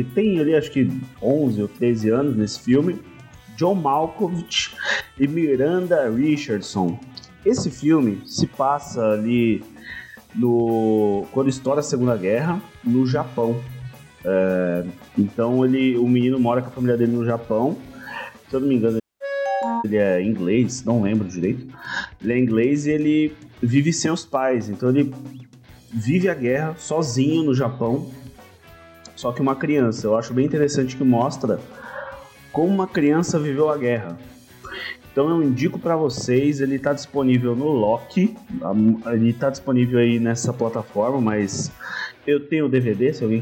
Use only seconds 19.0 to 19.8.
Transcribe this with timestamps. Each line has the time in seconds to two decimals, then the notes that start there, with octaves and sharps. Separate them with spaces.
19.21 C#5
19.46 G5
19.63 A#3 A#5